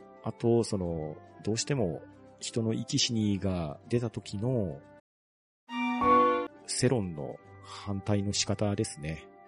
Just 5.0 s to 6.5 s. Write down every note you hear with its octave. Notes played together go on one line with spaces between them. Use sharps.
B3 A#5 D6
D4 F4 B4 C#6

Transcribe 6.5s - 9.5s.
世論の反対の仕方ですね。